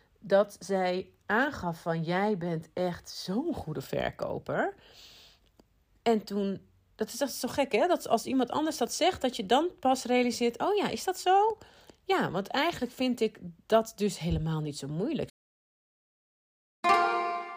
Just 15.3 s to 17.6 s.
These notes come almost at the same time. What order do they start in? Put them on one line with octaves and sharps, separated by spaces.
F4 G4 A#4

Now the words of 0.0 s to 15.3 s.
dat zij aangaf van jij bent echt zo'n goede verkoper. En toen, dat is echt zo gek hè, dat als iemand anders dat zegt, dat je dan pas realiseert, oh ja, is dat zo? Ja, want eigenlijk vind ik dat dus helemaal niet zo moeilijk.